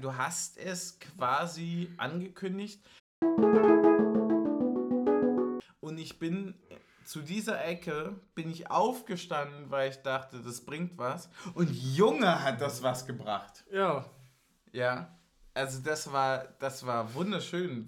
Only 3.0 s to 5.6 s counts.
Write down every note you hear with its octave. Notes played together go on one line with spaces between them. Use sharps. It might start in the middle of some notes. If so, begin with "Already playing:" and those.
E4
A3 G#4
A3 A4
E4 G#4
E4 G#4
A3
A3
E4
D4
B3
F#4
B3
D4 G#4
B3
F#4